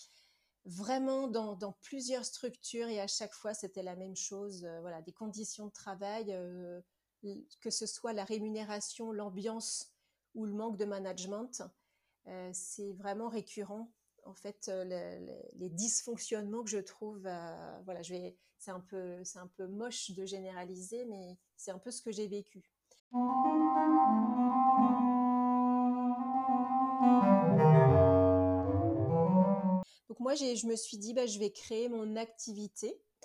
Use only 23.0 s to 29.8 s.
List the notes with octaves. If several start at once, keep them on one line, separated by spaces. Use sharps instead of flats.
B3
C4
D#4
C4
D#4
C4
A3
B3
B3
C4
C4
A3
B3
B3
C4
C4
B3
C4
C4
B3
G3
E3
C3
D#3
C3
F#2
G2
A2
C3
E3
F#3
G3
F#3